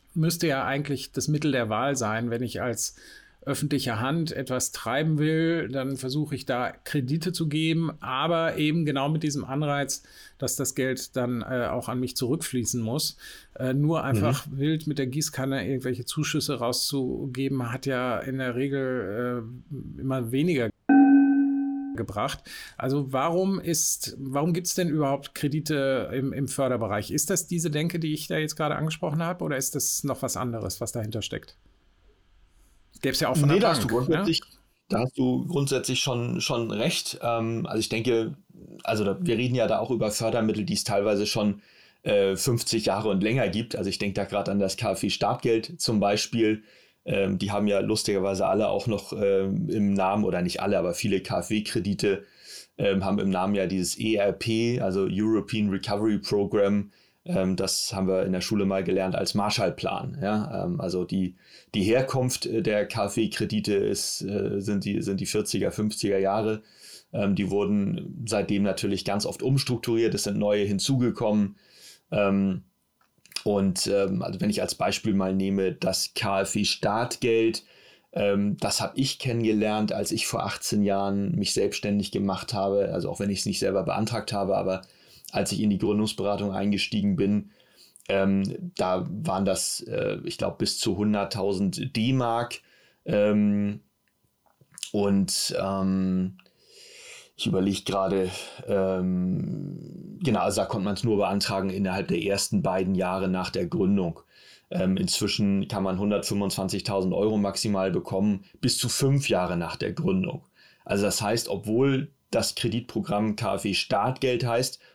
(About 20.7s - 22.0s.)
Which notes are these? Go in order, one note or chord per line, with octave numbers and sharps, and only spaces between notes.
C#4